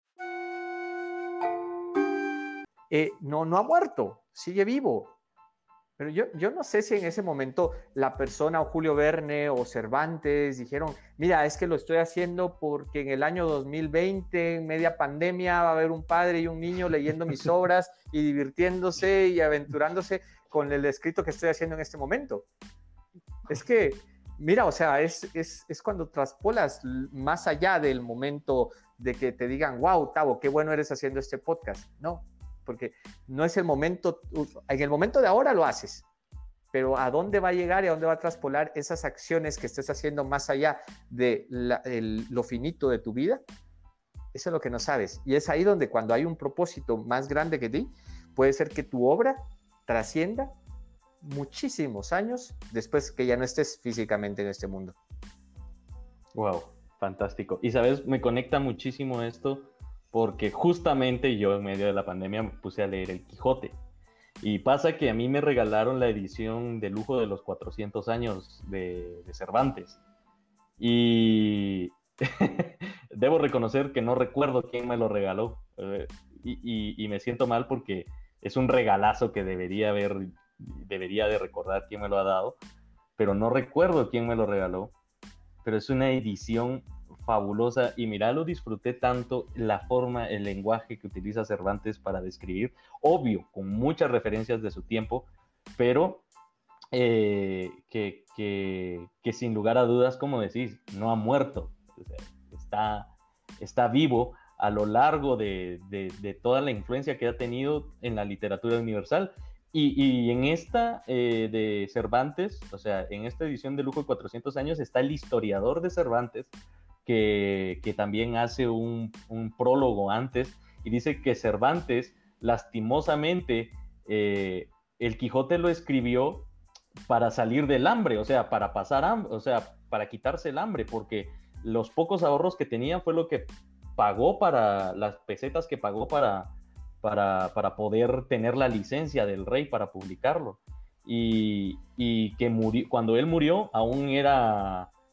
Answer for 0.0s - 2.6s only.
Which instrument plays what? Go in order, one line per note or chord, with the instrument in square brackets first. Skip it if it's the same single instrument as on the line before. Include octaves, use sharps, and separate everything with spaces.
[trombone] F4 [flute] F#5
[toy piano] A4 F5 A5
[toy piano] D4 G4 D#6 [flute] G5